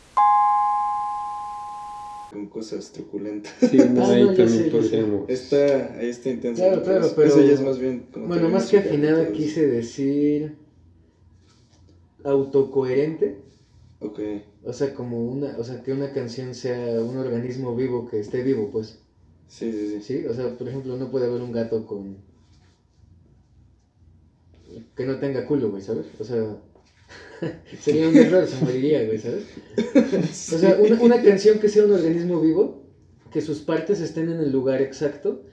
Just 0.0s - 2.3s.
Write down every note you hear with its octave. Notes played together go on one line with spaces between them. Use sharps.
G#5 C6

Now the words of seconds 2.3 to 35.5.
con cosas truculentas. Sí, no, Ah, ahí no, también sé, podríamos... Está, ahí está intenso. Claro, claro, pero- Eso ya es más bien como... Bueno, más que afinada quise decir autocoherente, Ok, o sea, como una, o sea, que una canción sea un organismo vivo que esté vivo, pues. sí, sí, sí. Sí, o sea, por ejemplo, no puede haber un gato con. que no tenga culo, güey, ¿sabes? O sea. sería un error, se moriría, güey, ¿sabes? O sea, una, una canción que sea un organismo vivo, que sus partes estén en el lugar exacto